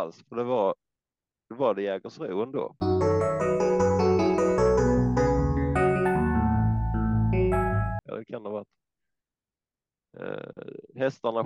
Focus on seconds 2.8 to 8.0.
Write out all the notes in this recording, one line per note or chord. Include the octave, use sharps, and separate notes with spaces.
F#2 D#4 F#4
D#3 A4 C#5
D#3 C#5 E5
F#3 B4 D#5
F#3 G#4 B4
F#2 G#4 B4
F#3 F#4 A4
F#3 E4 G#4
F#3 B4 D#5
B1 A4 C#5
B2 G#4 B4
B1
C#3 G#4 B4
D#2
C#3
F#3 D#5 F#5
F#3
F#5 A5
D#2
A2
A1
A1
A2
A1
F#3
G#1 E5 G#5
G#1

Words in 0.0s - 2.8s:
alls. För det var, det var det Jägersro ändå.